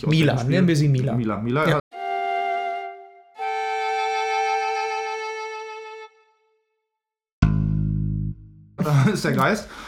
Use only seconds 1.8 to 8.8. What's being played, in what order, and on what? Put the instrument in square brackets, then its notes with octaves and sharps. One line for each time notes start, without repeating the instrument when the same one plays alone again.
[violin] G4 F5
[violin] A4 [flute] G5
[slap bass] G#1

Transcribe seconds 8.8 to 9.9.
ja. da ist der Geist.